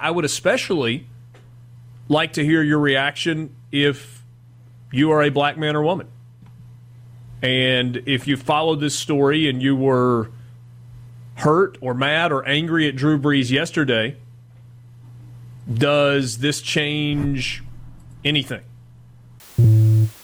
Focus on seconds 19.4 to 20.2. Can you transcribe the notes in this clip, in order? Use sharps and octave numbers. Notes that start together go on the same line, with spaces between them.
A#2
A2